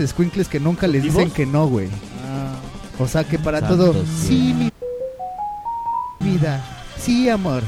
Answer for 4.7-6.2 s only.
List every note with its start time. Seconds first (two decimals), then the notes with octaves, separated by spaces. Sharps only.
4.82 B4
5.00 C5
5.19 F#5
5.38 G#5
5.65 A#5
5.86 A#5
5.93 B5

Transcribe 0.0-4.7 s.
squinkles que nunca les dicen que no, güey. Ah, O sea, que para Santo todo, cielo. sí, mi